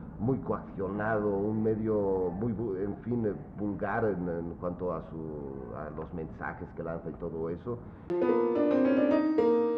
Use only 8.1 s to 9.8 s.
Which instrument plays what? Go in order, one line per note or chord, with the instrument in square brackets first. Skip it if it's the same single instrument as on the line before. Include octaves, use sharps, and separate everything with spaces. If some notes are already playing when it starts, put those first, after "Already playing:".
Already playing: [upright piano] F3
B3
A#3
D4
C4
C#4
D4
D#4
A#3